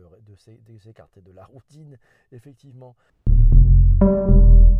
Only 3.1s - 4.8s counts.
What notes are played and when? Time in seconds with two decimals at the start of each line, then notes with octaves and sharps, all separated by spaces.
3.27 D1
3.52 F1
4.01 G3
4.29 E1